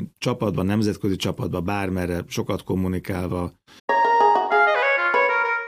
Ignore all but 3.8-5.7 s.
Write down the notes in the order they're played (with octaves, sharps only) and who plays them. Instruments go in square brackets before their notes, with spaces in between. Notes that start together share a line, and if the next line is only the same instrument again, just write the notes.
[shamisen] C#5 [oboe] A#5
[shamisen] A#4
G#4
F#4
[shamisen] G#4 [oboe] F5
[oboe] D#5
B4
C#5
F4
[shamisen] B4 [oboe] C#5
[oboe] A#4
A#4